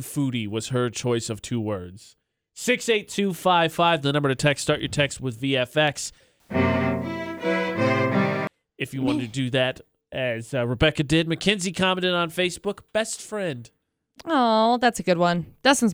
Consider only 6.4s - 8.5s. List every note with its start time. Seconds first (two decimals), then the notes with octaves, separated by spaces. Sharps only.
6.51 F#2 C3 F#3 A#3
7.02 E4
7.40 F#3 E4 B4
7.76 A2 C3 C5
8.10 C3 D#3 G3